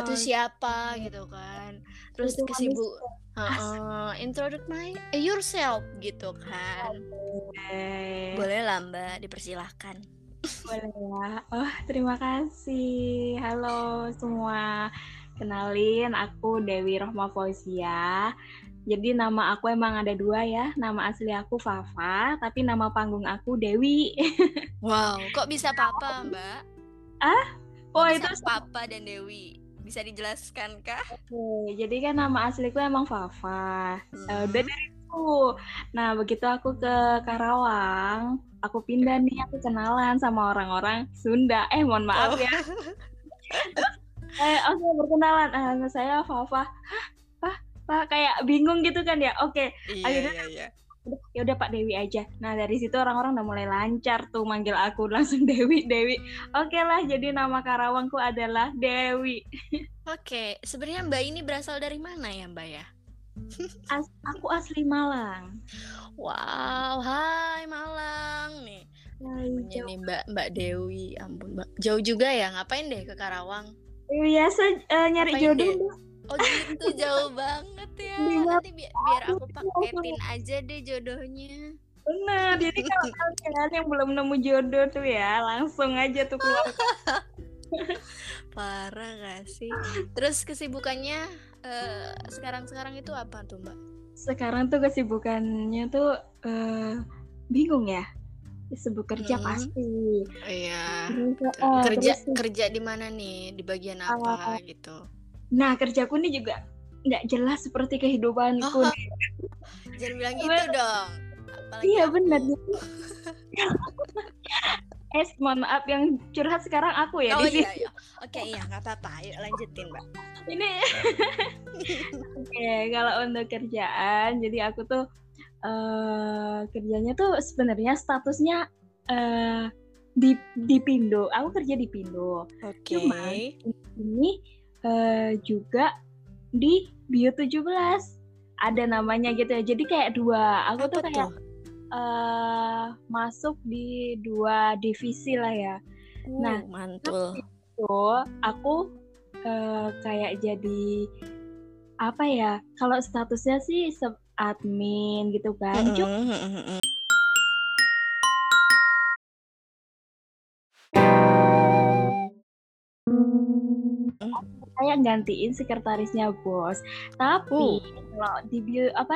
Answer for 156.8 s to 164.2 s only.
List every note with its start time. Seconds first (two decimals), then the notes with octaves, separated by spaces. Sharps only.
156.83 G7
157.10 F6
157.36 F7
157.79 A#6
158.23 C6
158.52 F6
158.70 A#6
160.96 B2 F3 G3 D#4 G5
163.07 A#3 B3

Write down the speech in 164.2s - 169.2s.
kayak gantiin sekretarisnya bos. Tapi kalau di apa